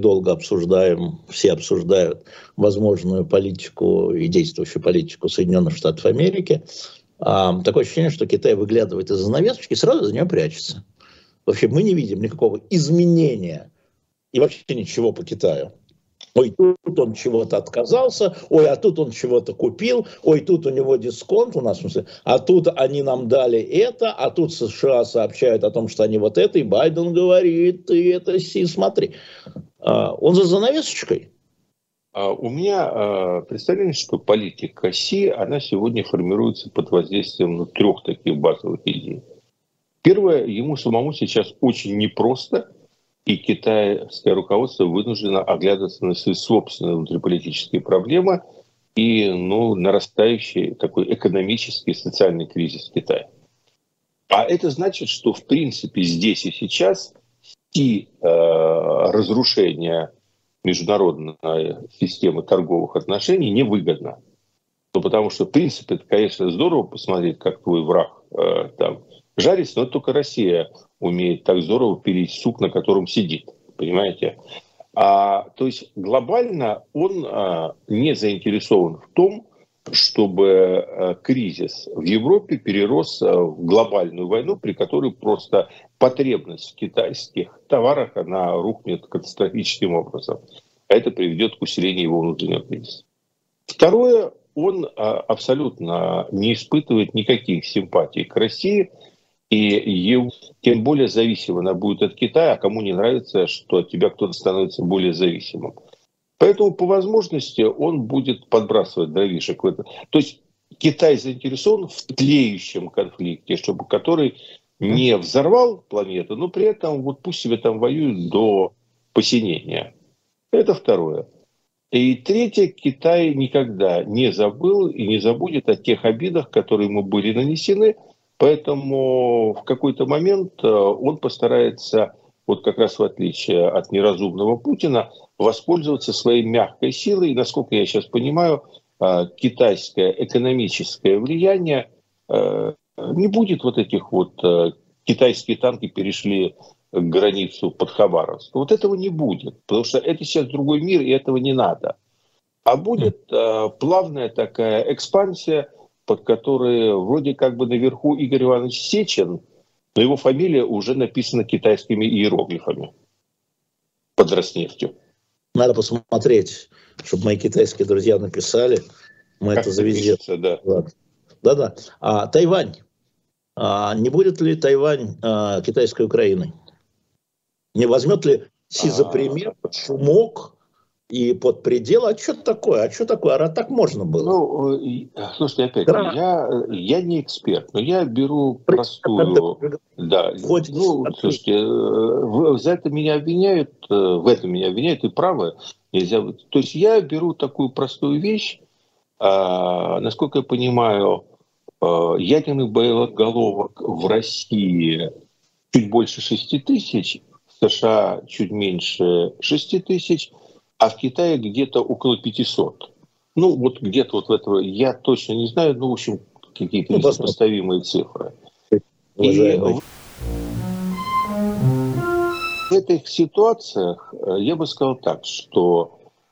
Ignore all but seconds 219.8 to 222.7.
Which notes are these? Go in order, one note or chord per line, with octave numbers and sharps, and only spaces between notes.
A#1
F#3
C6
G#3
C3
F4
E6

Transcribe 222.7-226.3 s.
этих ситуациях э, я бы сказал так, что